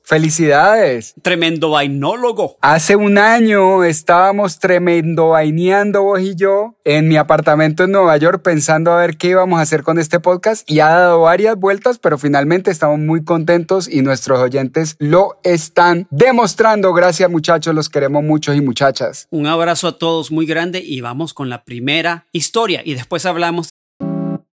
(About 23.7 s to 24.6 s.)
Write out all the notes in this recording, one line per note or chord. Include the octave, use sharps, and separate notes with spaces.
E3 G3 C#4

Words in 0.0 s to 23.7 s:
Felicidades. Tremendo vainólogo. Hace un año estábamos tremendo vaineando vos y yo en mi apartamento en Nueva York pensando a ver qué íbamos a hacer con este podcast y ha dado varias vueltas, pero finalmente estamos muy contentos y nuestros oyentes lo están demostrando. Gracias muchachos, los queremos mucho y muchachas. Un abrazo a todos muy grande y vamos con la primera historia y después hablamos